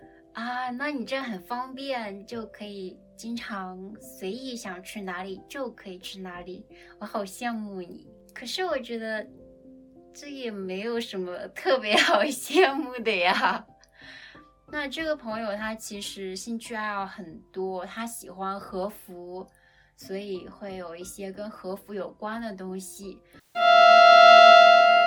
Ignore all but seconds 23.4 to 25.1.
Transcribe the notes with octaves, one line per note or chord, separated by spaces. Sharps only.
E5 F5